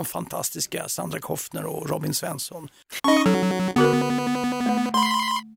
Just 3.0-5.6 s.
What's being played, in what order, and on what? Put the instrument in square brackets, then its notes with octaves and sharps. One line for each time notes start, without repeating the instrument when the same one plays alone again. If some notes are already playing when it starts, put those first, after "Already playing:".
[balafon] C#4 D#4 [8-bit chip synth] D#5 C#6
[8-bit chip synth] F#3 [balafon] A4
[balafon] D3 F#4 A#4 [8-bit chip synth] B3
[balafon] A3
[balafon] A3 [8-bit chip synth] B5 C6